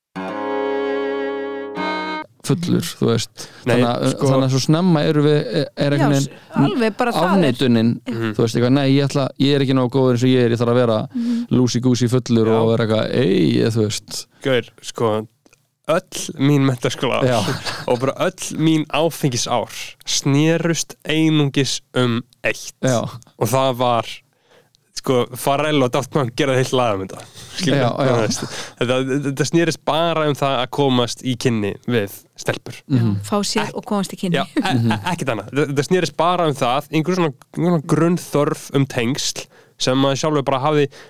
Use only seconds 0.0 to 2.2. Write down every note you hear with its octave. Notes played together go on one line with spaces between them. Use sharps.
F#2
G#2 C#4
F#2 D#4